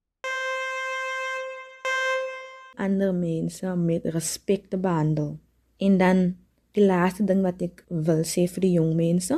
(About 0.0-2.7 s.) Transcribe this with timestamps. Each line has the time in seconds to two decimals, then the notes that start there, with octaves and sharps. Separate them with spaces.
0.24 C5
1.85 C5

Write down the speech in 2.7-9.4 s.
ander mense met respek te behandel. En dan die laaste ding wat ek wil sê vir die jong mense,